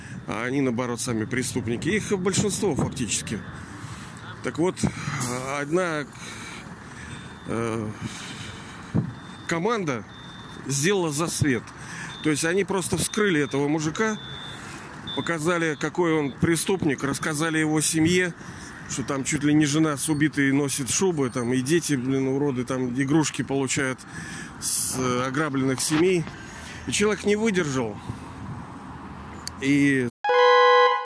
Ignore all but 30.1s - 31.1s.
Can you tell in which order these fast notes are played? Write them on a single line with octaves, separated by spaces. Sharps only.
G#5 B4 C6 B5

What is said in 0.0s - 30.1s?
а они, наоборот, сами преступники. Их большинство фактически. Так вот, одна э, команда сделала засвет. То есть они просто вскрыли этого мужика, показали, какой он преступник, рассказали его семье, что там чуть ли не жена с убитой носит шубы, там и дети, блин, уроды, там игрушки получают с э, ограбленных семей. И человек не выдержал и